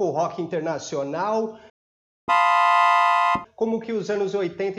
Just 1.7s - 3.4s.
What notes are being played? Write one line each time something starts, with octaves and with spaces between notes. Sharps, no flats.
F5 A5 B5 C6 D#6